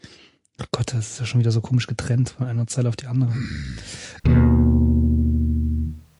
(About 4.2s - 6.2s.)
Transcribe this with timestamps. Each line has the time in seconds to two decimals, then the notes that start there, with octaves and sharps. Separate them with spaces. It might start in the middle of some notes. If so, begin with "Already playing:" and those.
4.25 D#2 B2